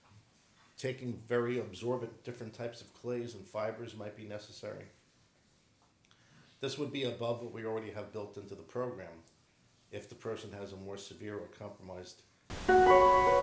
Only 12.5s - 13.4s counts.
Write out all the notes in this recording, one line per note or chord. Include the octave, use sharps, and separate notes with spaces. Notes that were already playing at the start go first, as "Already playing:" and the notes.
F#4
C#5 B5
B4